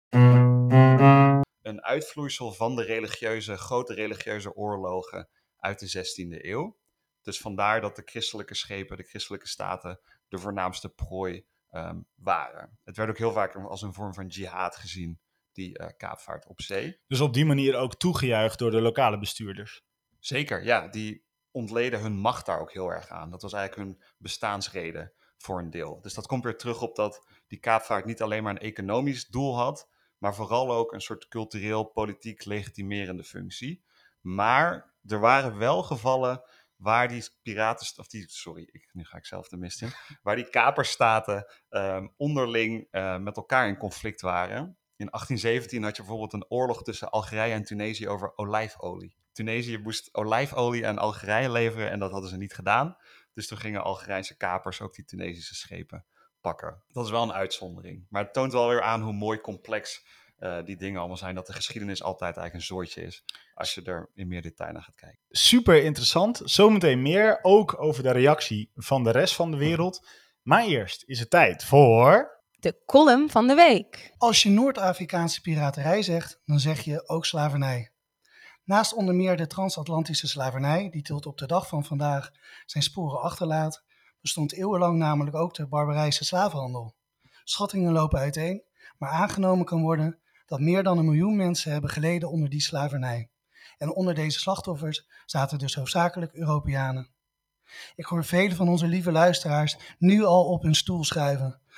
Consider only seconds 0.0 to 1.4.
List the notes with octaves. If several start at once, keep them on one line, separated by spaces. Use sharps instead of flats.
B2
C3
C#3